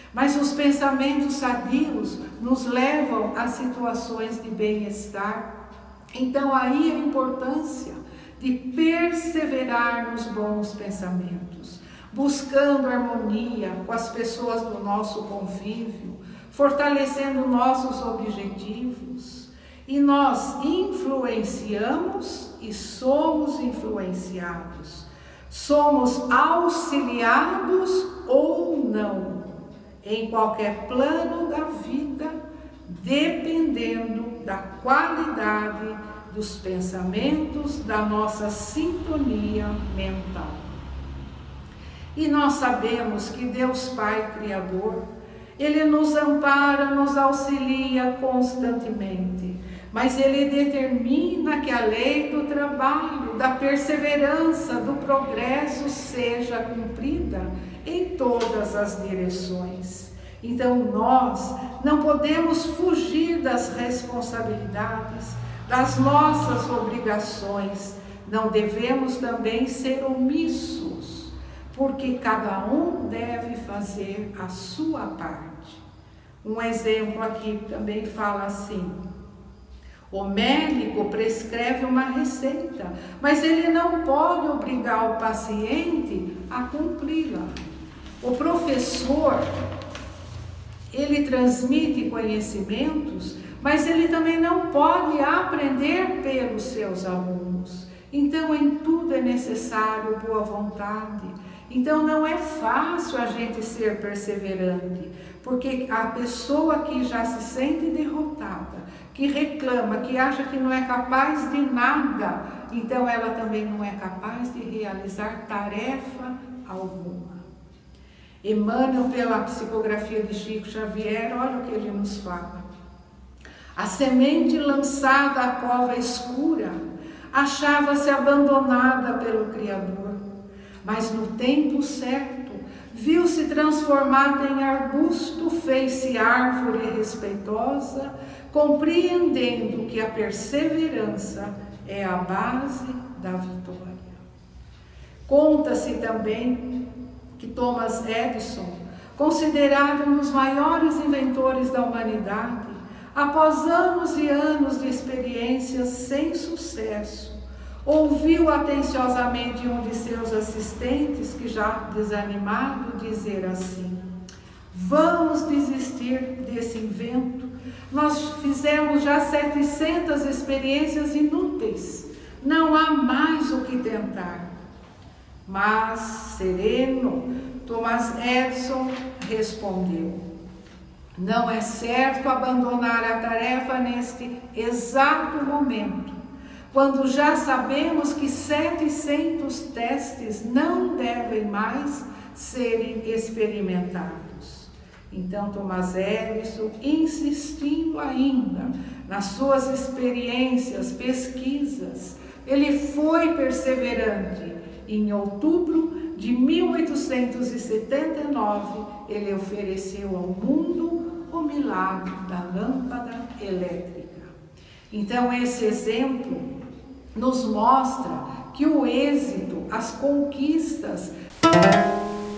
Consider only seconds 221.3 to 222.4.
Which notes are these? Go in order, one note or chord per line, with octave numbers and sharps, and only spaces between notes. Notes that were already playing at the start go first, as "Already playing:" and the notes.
E4
F3
G3
G#3